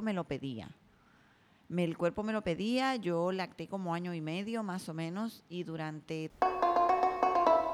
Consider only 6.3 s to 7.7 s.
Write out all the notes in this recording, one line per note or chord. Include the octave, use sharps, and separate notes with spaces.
F#4
F4
F4
F#4
F#4
F#4
F4
E4